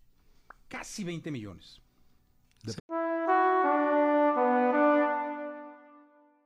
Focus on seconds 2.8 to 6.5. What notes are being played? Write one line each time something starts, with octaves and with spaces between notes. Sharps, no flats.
E4
F#4
D4
B3
D4